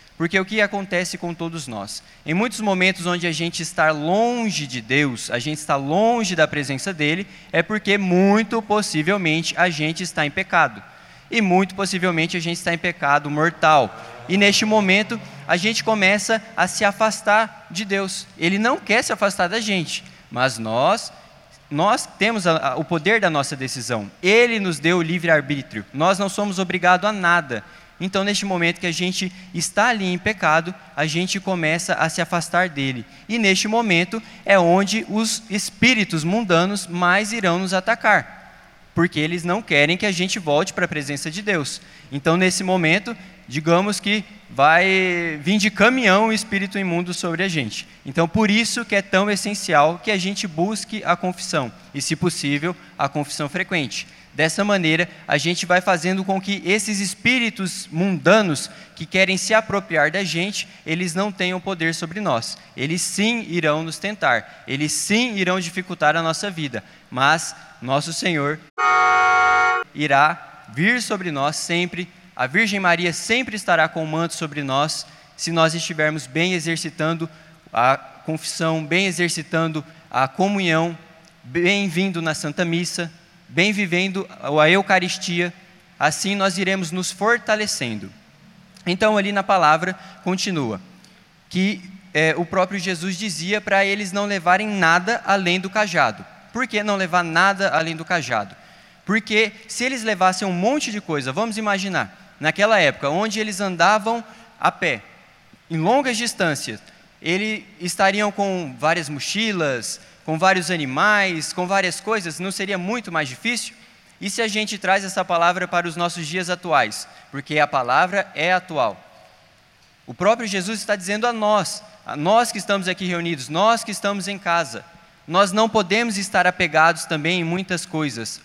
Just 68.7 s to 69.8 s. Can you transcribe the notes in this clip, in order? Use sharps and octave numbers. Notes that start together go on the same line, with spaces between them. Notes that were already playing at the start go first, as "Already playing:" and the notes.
F#4 G#4 A#4 F#5 D#6 F#6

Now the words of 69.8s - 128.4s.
irá vir sobre nós sempre. A Virgem Maria sempre estará com o manto sobre nós, se nós estivermos bem exercitando a confissão, bem exercitando a comunhão, bem vindo na Santa Missa, bem vivendo a Eucaristia, assim nós iremos nos fortalecendo. Então, ali na palavra, continua, que é, o próprio Jesus dizia para eles não levarem nada além do cajado. Por que não levar nada além do cajado? Porque se eles levassem um monte de coisa, vamos imaginar, naquela época, onde eles andavam a pé, em longas distâncias, eles estariam com várias mochilas, com vários animais, com várias coisas, não seria muito mais difícil? E se a gente traz essa palavra para os nossos dias atuais? Porque a palavra é atual. O próprio Jesus está dizendo a nós, a nós que estamos aqui reunidos, nós que estamos em casa, nós não podemos estar apegados também em muitas coisas.